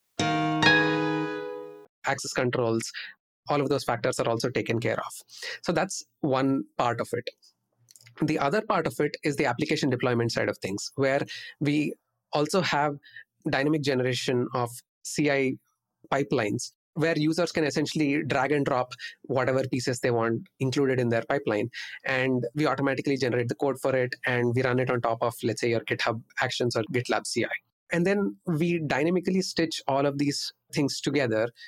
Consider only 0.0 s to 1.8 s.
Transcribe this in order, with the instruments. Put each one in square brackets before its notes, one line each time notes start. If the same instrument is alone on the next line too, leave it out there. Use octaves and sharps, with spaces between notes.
[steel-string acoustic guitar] D#3 [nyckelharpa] F5
[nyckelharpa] G#4 B4 [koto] G#5 A#5